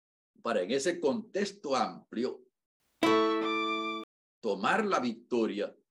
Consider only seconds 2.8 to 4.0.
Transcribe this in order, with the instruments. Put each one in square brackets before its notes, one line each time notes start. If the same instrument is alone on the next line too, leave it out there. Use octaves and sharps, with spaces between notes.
[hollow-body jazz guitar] A3 E4 [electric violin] E5 C#6
[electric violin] D6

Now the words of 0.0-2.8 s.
para en ese contexto amplio